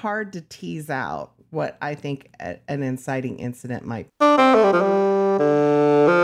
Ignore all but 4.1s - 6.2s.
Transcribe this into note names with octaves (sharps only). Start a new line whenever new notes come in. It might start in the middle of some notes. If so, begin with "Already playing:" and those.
D4
C4
A3
G3
F3
G3
D3
F3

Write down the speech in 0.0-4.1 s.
hard to tease out what I think a- an inciting incident might